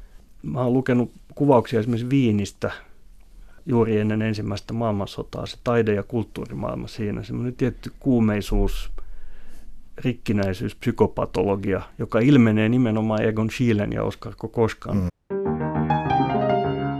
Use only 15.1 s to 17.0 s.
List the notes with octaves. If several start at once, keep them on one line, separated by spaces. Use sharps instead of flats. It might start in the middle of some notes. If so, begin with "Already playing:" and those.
G3
D#2
D#3
D#2
D#3 G#5
C2 G5
C3
G#3 F5
D#5
G3 F5
C#2
C#3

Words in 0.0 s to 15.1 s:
Mä oon lukenut kuvauksia esimerkiksi Viinistä juuri ennen ensimmäistä maailmansotaa, se taide- ja kulttuurimaailma siinä, semmoinen tietty kuumeisuus, rikkinäisyys, psykopatologia, joka ilmenee nimenomaan Egon Schielen ja Oskar Kokoskan mm.